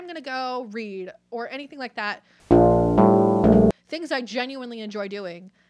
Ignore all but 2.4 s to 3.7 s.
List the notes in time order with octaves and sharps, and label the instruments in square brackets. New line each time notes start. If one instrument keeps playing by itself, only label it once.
[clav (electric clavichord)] A#1 [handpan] D4 F4
[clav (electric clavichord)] A2 F3 [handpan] G3
[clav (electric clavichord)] A#1 [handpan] A3
[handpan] G3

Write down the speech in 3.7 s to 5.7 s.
Things I genuinely enjoy doing